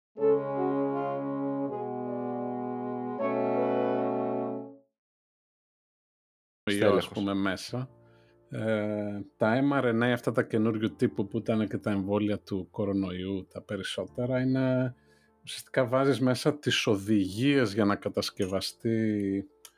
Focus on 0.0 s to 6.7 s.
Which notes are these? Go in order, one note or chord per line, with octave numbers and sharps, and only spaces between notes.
C#3 G#3 C#4 A4
F#4
F4
B2 G#3 B3 G#4
D5
B2 A3 C#4 C#5
B4